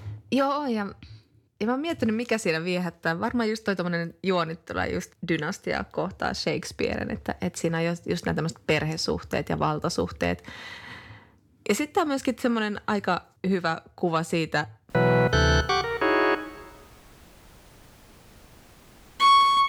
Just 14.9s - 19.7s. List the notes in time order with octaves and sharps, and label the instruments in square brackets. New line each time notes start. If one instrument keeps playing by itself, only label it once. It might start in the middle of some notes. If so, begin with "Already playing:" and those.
[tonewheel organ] B2 E3 F#3 B4
D2 C3 E3 A4 F#6 G6
G4 F#5 C#6 D6
A#4
D#4 E4 F#4 G#4 C#5
[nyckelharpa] C#6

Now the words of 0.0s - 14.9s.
Joo, ja, ja mä oon miettinyt, mikä siinä viehättää. Varmaan just toi tommonen juonittelu just dynastia kohtaa Shakespearen, että, että siinä on just, just nämä tämmöiset perhesuhteet ja valtasuhteet. Ja sitten on myöskin semmoinen aika hyvä kuva siitä,